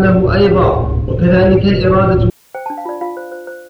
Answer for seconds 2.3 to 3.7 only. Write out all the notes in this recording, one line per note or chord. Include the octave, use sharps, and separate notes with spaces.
C5 G5
A5
D4
F5
F4 D5
F4 F5
C5
C5
C5